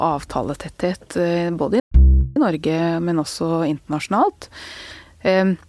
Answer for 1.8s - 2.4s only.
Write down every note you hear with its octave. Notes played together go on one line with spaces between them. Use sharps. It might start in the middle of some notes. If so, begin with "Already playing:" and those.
C2